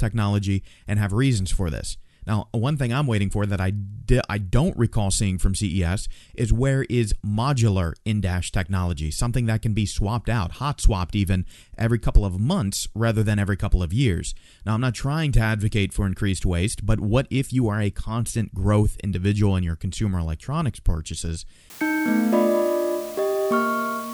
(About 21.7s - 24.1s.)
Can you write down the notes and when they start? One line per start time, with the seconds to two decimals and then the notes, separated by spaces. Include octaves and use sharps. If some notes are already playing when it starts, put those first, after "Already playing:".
21.81 D#4 G6 C#7
22.06 A3 B3
22.32 D4 F4 D5 D#5 B5
23.17 G4 D#5
23.51 A#3 C#6 F6